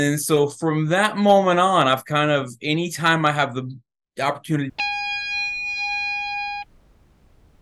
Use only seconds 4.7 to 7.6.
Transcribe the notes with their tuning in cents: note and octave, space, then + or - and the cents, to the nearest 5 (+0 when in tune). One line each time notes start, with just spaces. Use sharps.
G#5 -25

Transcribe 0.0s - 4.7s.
then so from that moment on, I've kind of, anytime I have the opportunity